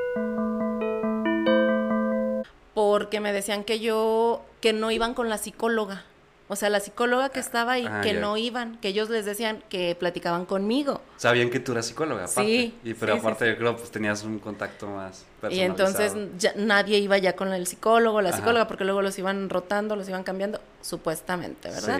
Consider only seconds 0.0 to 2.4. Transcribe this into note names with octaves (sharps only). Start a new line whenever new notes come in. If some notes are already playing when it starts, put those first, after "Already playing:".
Already playing: B4
A3
A3
A3
A4
A3
E4
A3 C5
A3
A3
A3